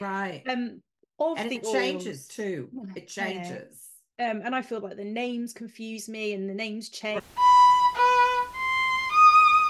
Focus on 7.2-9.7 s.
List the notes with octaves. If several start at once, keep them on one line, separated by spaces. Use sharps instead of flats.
B5
B4
C6
D#6